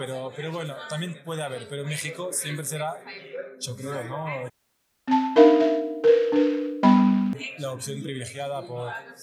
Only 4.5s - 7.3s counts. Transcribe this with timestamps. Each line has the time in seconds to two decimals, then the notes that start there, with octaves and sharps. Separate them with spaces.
5.08 C4 A5
5.36 D4 D#4 A#4 E5 F5 B5
5.60 E5
6.04 A#4 B4
6.32 D4 B4
6.83 G3 B3 B5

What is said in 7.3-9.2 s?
La opción privilegiada por